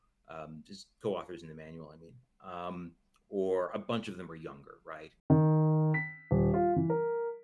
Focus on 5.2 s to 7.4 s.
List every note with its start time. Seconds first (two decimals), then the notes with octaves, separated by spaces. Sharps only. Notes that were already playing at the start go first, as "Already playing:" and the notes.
5.30 D#3
5.94 B6
6.31 D#1
6.54 F4
6.76 E3
6.90 A#4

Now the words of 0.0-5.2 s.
um, his co-authors in the manual. I mean. Um, or a bunch of them are younger, right?